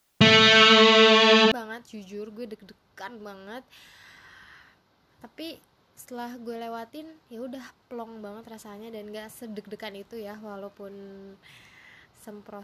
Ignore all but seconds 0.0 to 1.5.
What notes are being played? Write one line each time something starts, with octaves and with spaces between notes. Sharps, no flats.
A3